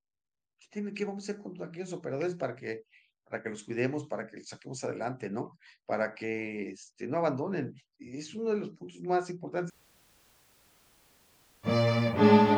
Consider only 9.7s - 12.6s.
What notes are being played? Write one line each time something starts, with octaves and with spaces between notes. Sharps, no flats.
A#2 D5
A2 G#3 D4